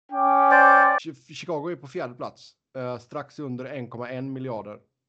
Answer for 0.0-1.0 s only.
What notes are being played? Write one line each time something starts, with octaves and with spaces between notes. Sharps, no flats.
C#4 G5 D6
C5 D5